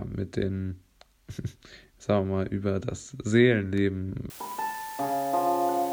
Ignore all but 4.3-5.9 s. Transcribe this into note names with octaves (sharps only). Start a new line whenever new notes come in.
B5
A5
C#3
F3
F#5